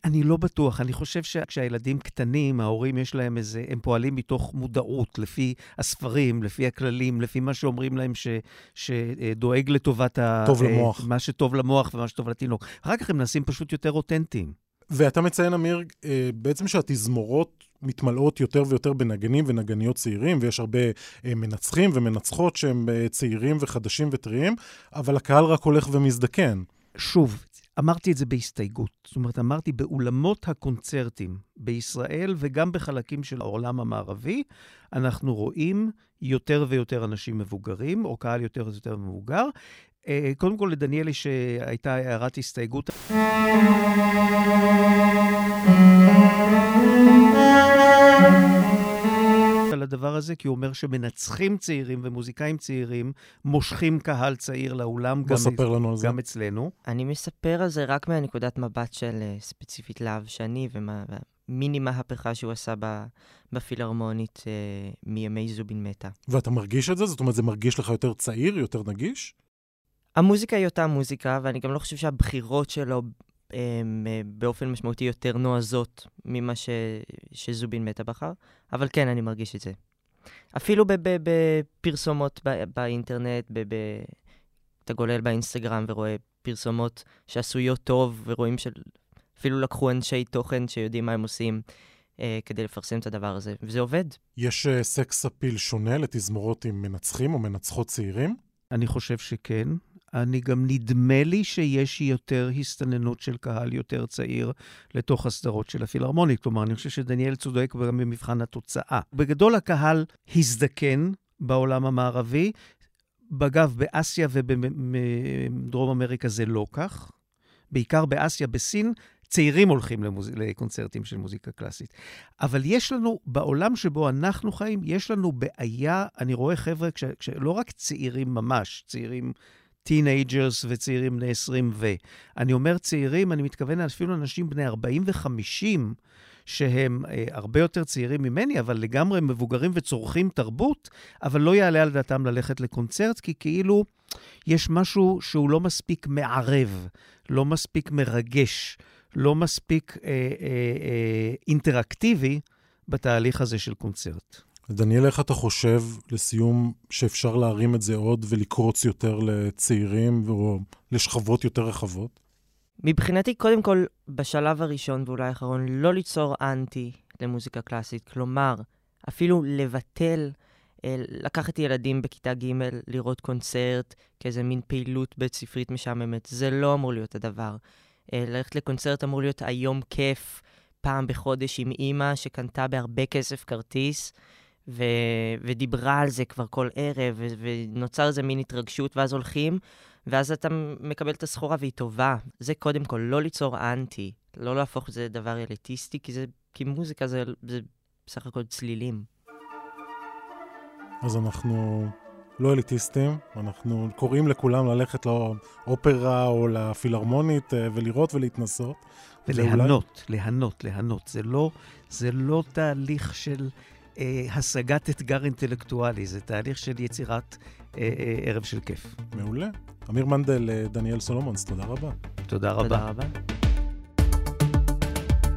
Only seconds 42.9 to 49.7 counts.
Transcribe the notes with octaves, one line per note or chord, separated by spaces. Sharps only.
A3
G#3
F#3
G#3
A3
B3
A3
C#4
C#4
F#3
G#3
A3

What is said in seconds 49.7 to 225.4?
על הדבר הזה, כי הוא אומר שמנצחים צעירים ומוזיקאים צעירים מושכים קהל צעיר לאולם, גם, ספר לנו על זה. גם אצלנו. אני מספר על זה רק מהנקודת מבט של אה, ספציפית להב שני, ומיני מהפכה שהוא עשה ב- בפילהרמונית אה, מימי זובין מתה. ואתה מרגיש את זה? זאת אומרת, זה מרגיש לך יותר צעיר, יותר נגיש? המוזיקה היא אותה מוזיקה, ואני גם לא חושב שהבחירות שלו הם, אה, באופן משמעותי יותר נועזות ממה ש, שזובין מתה בחר, אבל כן, אני מרגיש את זה. אפילו בפרסומות באינטרנט, ב- ב- אתה גולל באינסטגרם ורואה פרסומות שעשויות טוב, ורואים שאפילו לקחו אנשי תוכן שיודעים מה הם עושים אה, כדי לפרסם את הדבר הזה, וזה עובד. יש אה, סקס אפיל שונה לתזמורות עם מנצחים או מנצחות צעירים? אני חושב שכן. אני גם נדמה לי שיש יותר הסתננות של קהל יותר צעיר לתוך הסדרות של הפילהרמונית. כלומר, אני חושב שדניאל צודק גם במבחן התוצאה. בגדול הקהל הזדקן בעולם המערבי. אגב, באסיה ובדרום אמריקה זה לא כך. בעיקר באסיה, בסין, צעירים הולכים למוז... לקונצרטים של מוזיקה קלאסית. אבל יש לנו, בעולם שבו אנחנו חיים, יש לנו בעיה, אני רואה חבר'ה, כש... כש... לא רק צעירים ממש, צעירים teenagers וצעירים בני 20 ו... אני אומר צעירים, אני מתכוון אפילו אנשים בני 40 ו-50, שהם אה, הרבה יותר צעירים ממני, אבל לגמרי מבוגרים וצורכים תרבות, אבל לא יעלה על דעתם ללכת לקונצרט, כי כאילו יש משהו שהוא לא מספיק מערב, לא מספיק מרגש, לא מספיק אה, אה, אה, אינטראקטיבי בתהליך הזה של קונצרט. דניאל, איך אתה חושב, לסיום, שאפשר להרים את זה עוד ולקרוץ יותר לצעירים או לשכבות יותר רחבות? מבחינתי, קודם כל, בשלב הראשון ואולי האחרון, לא ליצור אנטי למוזיקה קלאסית. כלומר, אפילו לבטל, אה, לקחת ילדים בכיתה ג' לראות קונצרט כאיזה מין פעילות בית ספרית משעממת. זה לא אמור להיות הדבר. אה, ללכת לקונצרט אמור להיות היום כיף, פעם בחודש עם אימא שקנתה בהרבה כסף כרטיס. ו... ודיברה על זה כבר כל ערב, ו... ונוצר איזה מין התרגשות, ואז הולכים, ואז אתה מקבל את הסחורה והיא טובה. זה קודם כל, לא ליצור אנטי, לא להפוך את זה לדבר אליטיסטי, כי, זה... כי מוזיקה זה... זה בסך הכל צלילים. אז אנחנו לא אליטיסטים, אנחנו קוראים לכולם ללכת לאופרה או לפילהרמונית אה, ולראות ולהתנסות. וליהנות, ליהנות, ליהנות. זה לא, זה לא תהליך של אה, השגת אתגר אינטלקטואלי, זה תהליך של יצירת אה, אה, ערב של כיף. מעולה. אמיר מנדל, אה, דניאל סולומונס, תודה רבה. תודה רבה. תודה רבה.